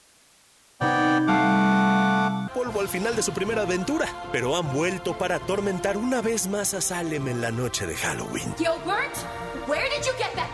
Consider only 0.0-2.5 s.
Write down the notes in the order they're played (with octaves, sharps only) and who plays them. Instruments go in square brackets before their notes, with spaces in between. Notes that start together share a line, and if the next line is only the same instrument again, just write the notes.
[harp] C3 D#4 G#6 [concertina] B3 D5 G5
[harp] G3 F5 C7 [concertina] A3 F#5 D6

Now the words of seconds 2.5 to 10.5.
polvo al final de su primera aventura, pero han vuelto para atormentar una vez más a Salem en la noche de Halloween. Gilbert, where did you get that